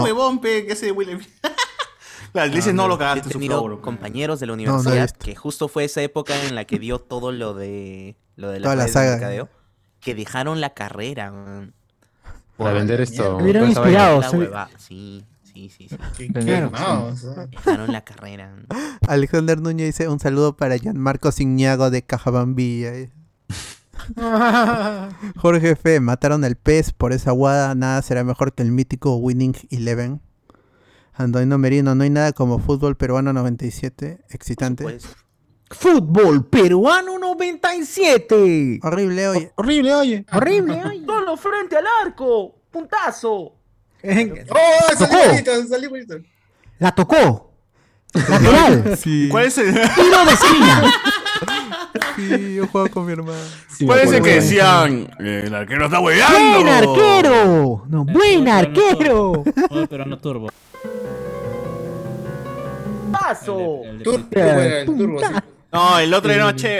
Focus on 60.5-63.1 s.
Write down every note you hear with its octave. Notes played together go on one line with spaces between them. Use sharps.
C5
A3 B4
C2
F3 C#5
C5
A#2 B4
C5
E3 C#5
E1
C3
D2
B3 C#5
D5
C2
G#3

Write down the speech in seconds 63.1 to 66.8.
¡Tazo! El- el de- Turbo, era el turbo, sí. No, el otro era che.